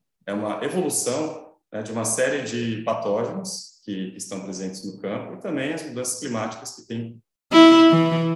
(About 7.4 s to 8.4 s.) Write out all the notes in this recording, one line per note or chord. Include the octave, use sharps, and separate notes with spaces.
E4
E3